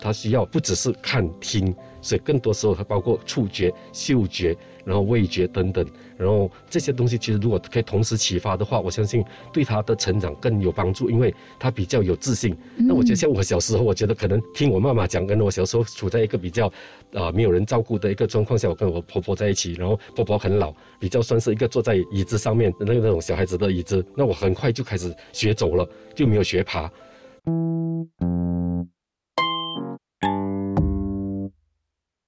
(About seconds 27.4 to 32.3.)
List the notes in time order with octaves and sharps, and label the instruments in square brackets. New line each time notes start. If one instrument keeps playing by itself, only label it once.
[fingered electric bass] E3
F2
[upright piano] E3 [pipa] C6 [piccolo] G7
[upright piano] C#3 F#3 A#3
[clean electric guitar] G2 [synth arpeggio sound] G#5 A5
[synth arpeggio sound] A1 D#2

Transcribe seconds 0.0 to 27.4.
他需要不只是看听，所以更多时候它包括触觉、嗅觉，然后味觉等等。然后这些东西其实如果可以同时启发的话，我相信对他的成长更有帮助，因为他比较有自信。那我觉得像我小时候，我觉得可能听我妈妈讲，跟我小时候处在一个比较啊没有人照顾的一个状况下，我跟我婆婆在一起，然后婆婆很老，比较算是一个坐在椅子上面的那个那种小孩子的椅子，那我很快就开始学走了，就没有学爬。